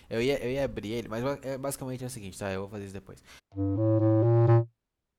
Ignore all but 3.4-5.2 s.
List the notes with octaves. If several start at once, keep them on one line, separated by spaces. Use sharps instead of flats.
G2
A2
A2
A#2
A#2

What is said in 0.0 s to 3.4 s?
Eu ia, eu ia abrir ele, mas é, basicamente é o seguinte, tá? Eu vou fazer isso depois.